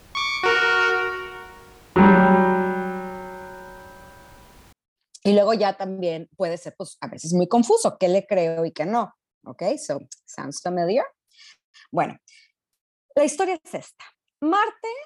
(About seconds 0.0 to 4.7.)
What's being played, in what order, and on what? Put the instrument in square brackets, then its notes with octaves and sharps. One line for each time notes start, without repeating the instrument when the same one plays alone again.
[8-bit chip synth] C#6 D6
F#4 A#4
[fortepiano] F#3 G3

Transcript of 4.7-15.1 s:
Y luego ya también puede ser, pues, a veces muy confuso, qué le creo y qué no, ¿ok? So, sounds familiar? Bueno, la historia es esta. Marte